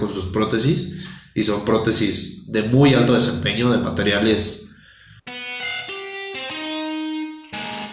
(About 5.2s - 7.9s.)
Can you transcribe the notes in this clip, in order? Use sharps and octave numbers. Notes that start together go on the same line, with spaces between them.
B3
F5 F#5
G4
C4
D#4
G#3 A#3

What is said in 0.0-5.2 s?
con sus prótesis y son prótesis de muy alto desempeño, de materiales